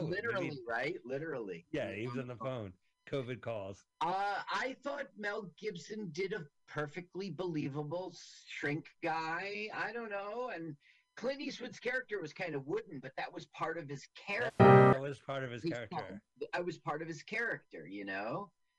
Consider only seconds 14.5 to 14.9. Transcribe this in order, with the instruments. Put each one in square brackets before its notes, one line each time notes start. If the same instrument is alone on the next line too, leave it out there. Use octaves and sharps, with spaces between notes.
[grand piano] C3 G3 A#3 D#5 G5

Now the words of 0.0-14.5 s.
literally, maybe- right? Literally. yeah, he was on the phone. COVID calls. Uh, I thought Mel Gibson did a perfectly believable shrink guy. I don't know. And Clint Eastwood's character was kind of wooden, but that was part of his character.